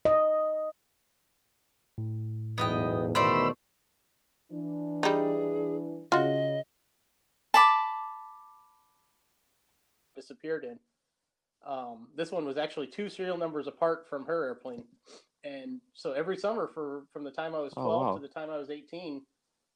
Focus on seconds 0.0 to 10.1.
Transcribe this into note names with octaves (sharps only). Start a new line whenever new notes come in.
D#5
A2
B1 E2 G#2 B3 D#5 G5
E2 B2 D#3 A3 C5 D5 B5 E6
E3 D4
G3 D#4 G#4
C#3 F4 F#4 D#5
A5 B5 D6